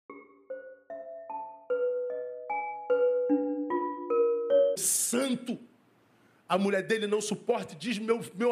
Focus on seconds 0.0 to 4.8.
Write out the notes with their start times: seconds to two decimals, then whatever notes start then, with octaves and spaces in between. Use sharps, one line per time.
0.10 G4
0.50 C5
0.90 E5
1.30 A5
1.70 B4
2.10 D#5
2.50 G#5
2.90 B4
3.30 D4
3.70 F4
4.10 A#4
4.50 C#5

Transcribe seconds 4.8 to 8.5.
santo. A mulher dele não suporta e diz: meu, meu